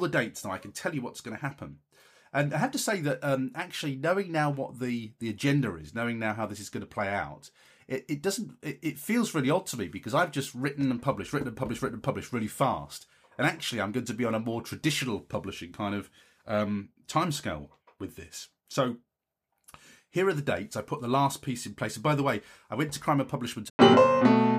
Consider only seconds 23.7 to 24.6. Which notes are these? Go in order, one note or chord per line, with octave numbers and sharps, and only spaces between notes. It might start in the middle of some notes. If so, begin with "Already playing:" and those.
G1 A#2 F#3 G4 F#7
G1 C5
B2 A3